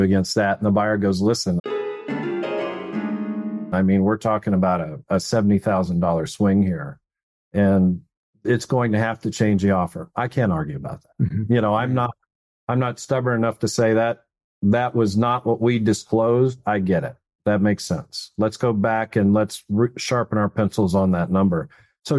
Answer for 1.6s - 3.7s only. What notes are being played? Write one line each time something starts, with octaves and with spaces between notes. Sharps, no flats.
G#4 A4 B4
D3 D#3 G3 A3 B3 D4
F4 G4
G#4 A#4 C5 C#5 D#5
F#2 E4 G4 F#5 B5 C6
F3 G#3 A3 D4 D#4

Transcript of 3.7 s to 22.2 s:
I mean, we're talking about a, a $70,000 swing here and it's going to have to change the offer. I can't argue about that. Mm-hmm. You know, I'm not, I'm not stubborn enough to say that that was not what we disclosed. I get it. That makes sense. Let's go back and let's re- sharpen our pencils on that number. So